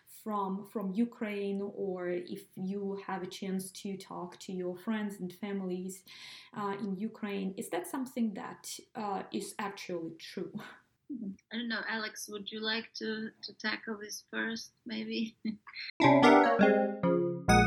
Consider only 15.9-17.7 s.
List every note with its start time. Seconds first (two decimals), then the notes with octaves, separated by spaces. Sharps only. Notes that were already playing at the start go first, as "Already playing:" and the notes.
16.00 C3 C#4 D4 E4
16.23 B3 D4 G4 A#4 E5 F#5
16.44 A#3 C#5
16.59 G3 G#3 C4
17.03 C#3 F3
17.48 A#1 A#2 G#3 F#5 D#6